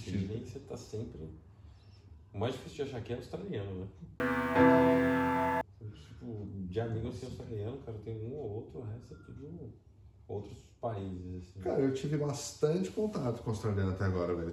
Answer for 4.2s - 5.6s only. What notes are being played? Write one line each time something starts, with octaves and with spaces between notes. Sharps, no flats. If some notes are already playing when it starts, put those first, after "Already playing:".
Already playing: E2 C3 E3
F2 C3 E3